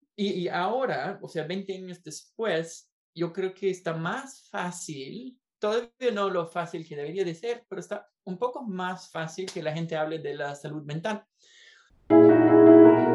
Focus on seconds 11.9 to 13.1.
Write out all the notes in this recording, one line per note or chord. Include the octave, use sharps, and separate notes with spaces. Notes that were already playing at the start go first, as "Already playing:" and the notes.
A#2 E4 G#4
D#4 F#4
E4 G#4
E4 G#4
B2 F#4 A#4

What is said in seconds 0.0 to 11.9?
y, ahora, o sea, 20 años después, yo creo que está más fácil, todavía no lo fácil que debería de ser, pero está un poco más fácil que la gente hable de la salud mental.